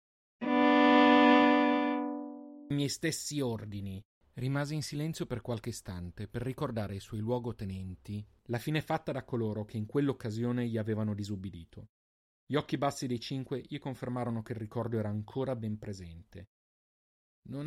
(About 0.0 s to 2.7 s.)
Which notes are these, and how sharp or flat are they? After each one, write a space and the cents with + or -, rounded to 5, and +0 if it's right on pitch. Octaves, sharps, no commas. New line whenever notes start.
B3 +0 D4 +0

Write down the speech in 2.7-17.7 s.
i miei stessi ordini. Rimase in silenzio per qualche istante per ricordare ai suoi luogotenenti la fine fatta da coloro che in quell'occasione gli avevano disubbidito. Gli occhi bassi dei cinque gli confermarono che il ricordo era ancora ben presente. Non